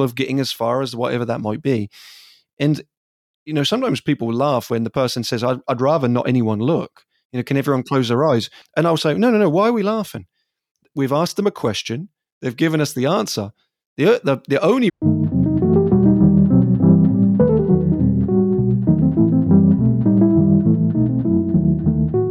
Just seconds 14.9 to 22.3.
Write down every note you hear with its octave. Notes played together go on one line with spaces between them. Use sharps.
G2 D#3 A3 D#4
E2 C3 F#3 C4
D#4
F#2 E3 A3 F#4
G4
E2 B2 G3 F#4
D#4
E2 D#3 G3
C2 B2 F#3 C4
G2 E3 G3 C4
A2 G3
D#2 D#3 A3 B4
A4
G4
E2 D#3 F#3 F#4
D#4
E2 B2 G3 C4
A2 G3 F#4
C2 B2 G3
E2 D#3 F#3 A3 D#4
C4
A2 E3 A3 E4
C4
F#2 E3 G3
C2 B2 A3
A2 G3 D#4
E4
F#2 D#3 G3
A2 E3 A3
C2 B2 A3 D#4
C4
F#2 F#3 A3 E4
D#2 D#3 F#3 A3
D#2 D#3 A3
A2 F#4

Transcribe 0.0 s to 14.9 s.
of getting as far as whatever that might be? And you know, sometimes people laugh when the person says, "I'd, I'd rather not anyone look." You know, can everyone close their eyes? And I'll say, "No, no, no. Why are we laughing? We've asked them a question. They've given us the answer." The, the, the only